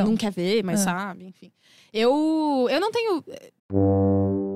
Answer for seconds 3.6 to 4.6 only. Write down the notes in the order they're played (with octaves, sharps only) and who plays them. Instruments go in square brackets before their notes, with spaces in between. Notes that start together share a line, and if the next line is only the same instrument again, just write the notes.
[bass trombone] G2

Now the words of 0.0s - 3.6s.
não quer ver, mas É. sabe, enfim. Eu, eu não tenho.